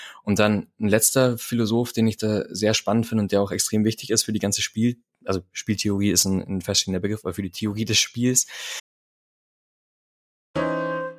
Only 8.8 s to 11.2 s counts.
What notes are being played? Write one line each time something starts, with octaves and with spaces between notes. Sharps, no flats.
E3 C#4 D#4 C5